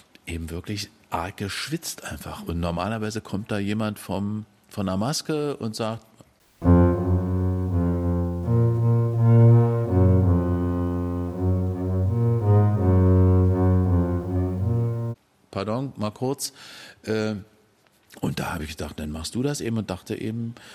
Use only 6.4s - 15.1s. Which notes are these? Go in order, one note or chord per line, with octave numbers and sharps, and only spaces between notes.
F2
F#2
F2
A#2
A#2
A#2
F#2
F2
F#2
F#2
A#2
G#2
F#2
F#2
F2
F#2
A#2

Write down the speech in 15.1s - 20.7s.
pardon, mal kurz, äh, und da habe ich gedacht, dann machst du das eben und dachte eben,